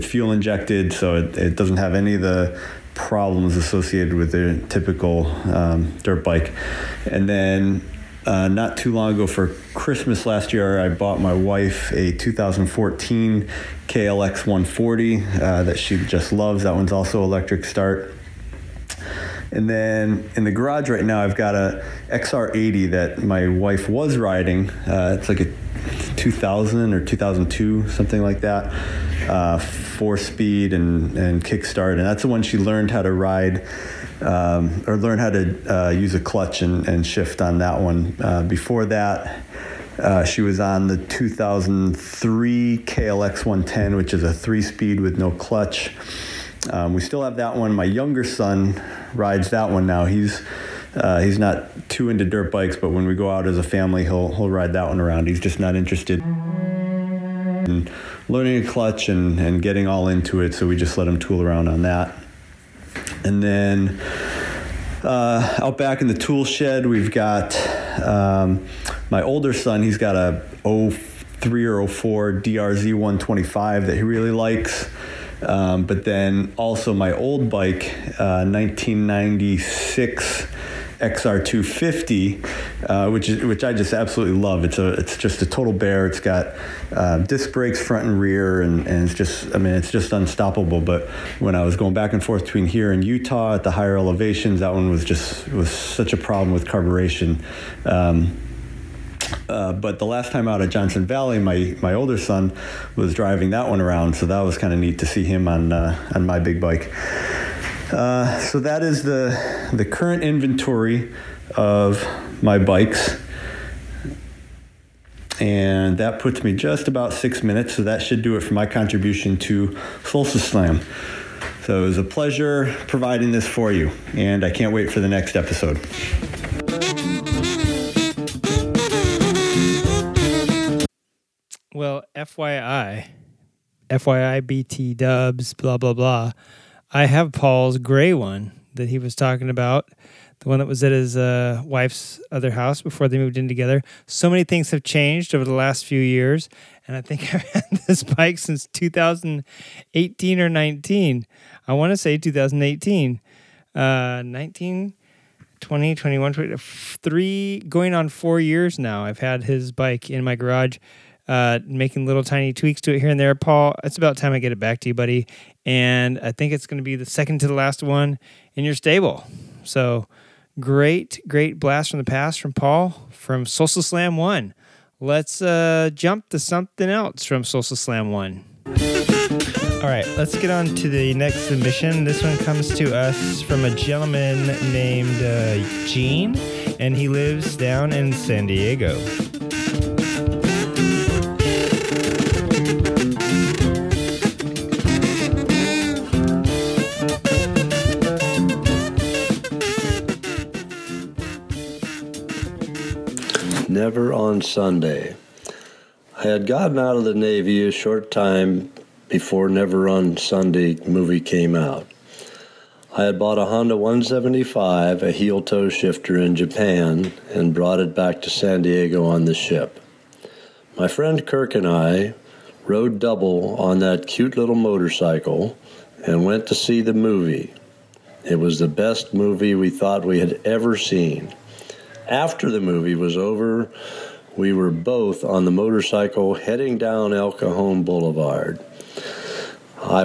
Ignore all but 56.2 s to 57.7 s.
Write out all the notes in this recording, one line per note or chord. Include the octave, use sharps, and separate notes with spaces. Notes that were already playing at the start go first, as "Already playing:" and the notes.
Already playing: E3
F#3
F#3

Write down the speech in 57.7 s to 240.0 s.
in learning a clutch and, and getting all into it, so we just let him tool around on that. And then uh, out back in the tool shed, we've got um, my older son. He's got a 03 or 04 DRZ 125 that he really likes. Um, but then also my old bike, uh, 1996 XR250, uh, which is which I just absolutely love. It's a it's just a total bear. It's got uh, disc brakes front and rear, and, and it's just I mean it's just unstoppable. But when I was going back and forth between here and Utah at the higher elevations, that one was just was such a problem with carburation. Um, uh, but the last time out at Johnson Valley, my, my older son was driving that one around, so that was kind of neat to see him on uh, on my big bike. Uh, so that is the the current inventory of my bikes. And that puts me just about six minutes, so that should do it for my contribution to Solstice Slam. So it was a pleasure providing this for you, and I can't wait for the next episode. Well, FYI, FYI, BT dubs, blah, blah, blah. I have Paul's gray one that he was talking about the one that was at his uh, wife's other house before they moved in together. So many things have changed over the last few years, and I think I've had this bike since 2018 or 19. I want to say 2018, uh, 19. 20, 21, 23, going on four years now. I've had his bike in my garage, uh, making little tiny tweaks to it here and there. Paul, it's about time I get it back to you, buddy. And I think it's going to be the second to the last one in your stable. So great, great blast from the past from Paul from Solstice Slam 1. Let's uh, jump to something else from Solstice Slam 1. All right, let's get on to the next submission. This one comes to us from a gentleman named uh, Gene, and he lives down in San Diego. Never on Sunday. I had gotten out of the Navy a short time before Never on Sunday movie came out. I had bought a Honda 175, a heel toe shifter in Japan, and brought it back to San Diego on the ship. My friend Kirk and I rode double on that cute little motorcycle and went to see the movie. It was the best movie we thought we had ever seen. After the movie was over, we were both on the motorcycle heading down El Cajon Boulevard. I